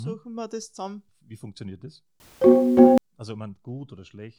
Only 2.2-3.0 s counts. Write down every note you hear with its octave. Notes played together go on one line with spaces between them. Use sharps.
B3 F#4 C5
B3 F#4 C5